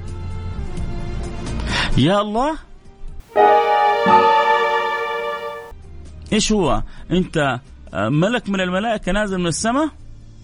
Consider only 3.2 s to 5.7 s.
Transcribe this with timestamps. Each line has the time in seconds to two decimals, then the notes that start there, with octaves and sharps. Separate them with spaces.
3.36 G#4 A#4 D5 D#5 F#5
4.06 F#3 A5 D#6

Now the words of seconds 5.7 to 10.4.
إيش هو؟ أنت آه، ملك من الملائكة نازل من السماء؟